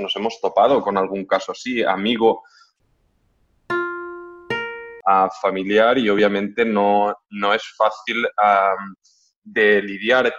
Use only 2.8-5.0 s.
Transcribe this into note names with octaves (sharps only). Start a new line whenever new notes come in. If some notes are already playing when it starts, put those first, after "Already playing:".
F4
A#4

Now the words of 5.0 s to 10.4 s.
familiar y obviamente no, no es fácil de lidiar.